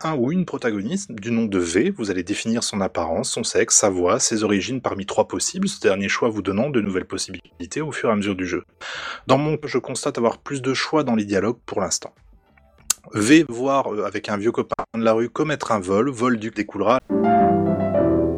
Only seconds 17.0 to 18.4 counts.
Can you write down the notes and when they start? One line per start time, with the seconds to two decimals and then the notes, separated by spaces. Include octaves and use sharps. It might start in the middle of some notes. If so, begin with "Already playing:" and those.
17.09 A2 G3 D4
17.24 F5
17.38 G2 E3 G3 D4
17.66 G2 F3 C4 E5
17.80 E5
17.94 E2 B2 G3 C4 E4 D5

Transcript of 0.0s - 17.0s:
un ou une protagoniste du nom de V, vous allez définir son apparence, son sexe, sa voix, ses origines parmi trois possibles, ce dernier choix vous donnant de nouvelles possibilités au fur et à mesure du jeu. Dans mon je constate avoir plus de choix dans les dialogues pour l'instant. V voir euh, avec un vieux copain de la rue commettre un vol, vol du découlera